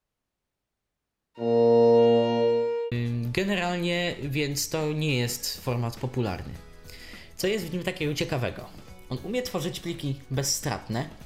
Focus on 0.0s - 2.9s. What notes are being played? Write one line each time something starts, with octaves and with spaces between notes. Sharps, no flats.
A#2 A#4